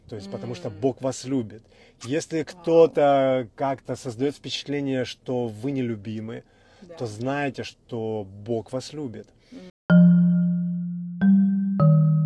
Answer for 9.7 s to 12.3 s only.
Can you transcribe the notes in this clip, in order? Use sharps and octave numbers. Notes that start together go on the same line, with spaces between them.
F3
G3
D#3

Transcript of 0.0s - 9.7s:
То есть, потому что Бог вас любит. Если кто-то как-то создает впечатление, что вы нелюбимы, да. то знайте, что Бог вас любит.